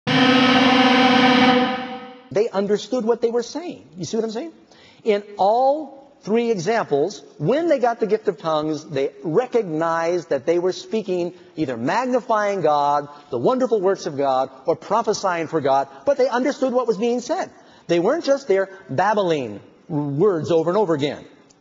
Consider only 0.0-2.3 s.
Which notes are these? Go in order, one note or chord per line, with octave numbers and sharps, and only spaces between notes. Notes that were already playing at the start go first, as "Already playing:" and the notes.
B3 C4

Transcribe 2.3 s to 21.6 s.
They understood what they were saying. You see what I'm saying? In all three examples, when they got the gift of tongues, they recognized that they were speaking either magnifying God, the wonderful works of God, or prophesying for God, but they understood what was being said. They weren't just there babbling words over and over again.